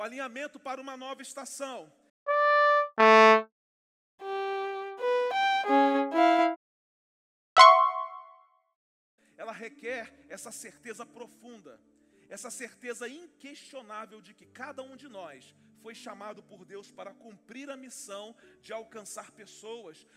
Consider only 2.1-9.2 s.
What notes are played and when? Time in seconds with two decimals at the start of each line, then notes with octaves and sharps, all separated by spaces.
2.29 D5
2.99 A3
4.23 G4
5.01 B4
5.33 G5
5.66 C#4 G#4
6.13 E4 F5
7.57 E5 F#5 C6 C#6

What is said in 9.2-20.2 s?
ela requer essa certeza profunda, essa certeza inquestionável de que cada um de nós foi chamado por Deus para cumprir a missão de alcançar pessoas,